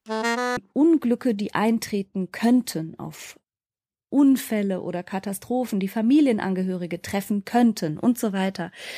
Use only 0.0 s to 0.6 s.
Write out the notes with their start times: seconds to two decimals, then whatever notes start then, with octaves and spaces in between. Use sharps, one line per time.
0.09 A3
0.23 A#3
0.36 B3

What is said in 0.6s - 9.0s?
Unglücke, die eintreten könnten, auf Unfälle oder Katastrophen, die Familienangehörige treffen könnten und so weiter,